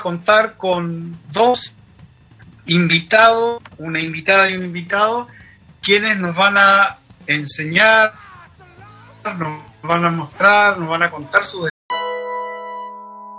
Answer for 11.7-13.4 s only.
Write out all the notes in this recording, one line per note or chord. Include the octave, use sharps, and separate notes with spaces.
G#3 B4 E5 B5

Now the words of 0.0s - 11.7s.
contar con dos invitados, una invitada y un invitado, quienes nos van a enseñar, nos van a mostrar, nos van a contar sus